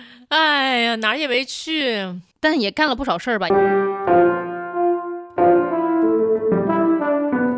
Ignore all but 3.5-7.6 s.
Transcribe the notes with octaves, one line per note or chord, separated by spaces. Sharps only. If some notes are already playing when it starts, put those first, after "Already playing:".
Already playing: G3 G4
F3
F4
F3 D4
E4
A3
A3
A3
G3
E4
D4
B3